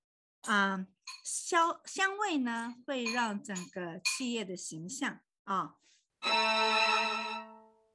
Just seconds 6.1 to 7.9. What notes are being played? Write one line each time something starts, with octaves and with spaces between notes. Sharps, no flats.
A3 A#5 E6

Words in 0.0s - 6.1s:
啊。香香味呢，会让整个企业的形象啊，